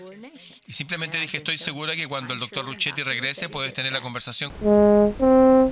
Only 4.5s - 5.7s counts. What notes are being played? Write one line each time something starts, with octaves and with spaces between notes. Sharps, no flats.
G#3
C4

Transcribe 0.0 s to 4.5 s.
Y simplemente dije, estoy segura que cuando el doctor Ruchetti regrese puedes tener la conversación